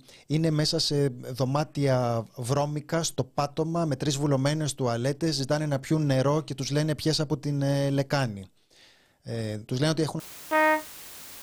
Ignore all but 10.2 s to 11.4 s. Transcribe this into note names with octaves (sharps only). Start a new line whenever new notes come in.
D#4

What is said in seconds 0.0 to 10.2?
είναι μέσα σε δωμάτια βρώμικα στο πάτωμα με τρεις βουλωμένες τουαλέτες, ζητάνε να πιούν νερό και τους λένε πιες από την ε, λεκάνη. Ε, τους λένε ότι έχουν